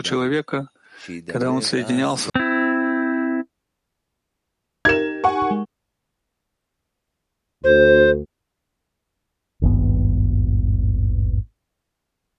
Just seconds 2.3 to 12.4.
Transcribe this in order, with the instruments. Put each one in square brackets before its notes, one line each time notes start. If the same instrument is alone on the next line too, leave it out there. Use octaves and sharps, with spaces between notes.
[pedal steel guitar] C4 E4
[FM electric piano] D#4 G4 A#4 [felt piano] G#6 E7
[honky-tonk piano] F#5 G#5 C#6
[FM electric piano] G#3
[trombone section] D2 [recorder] C5
[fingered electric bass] D#1 G#1 G2 B3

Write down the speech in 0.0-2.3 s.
человека, когда он соединялся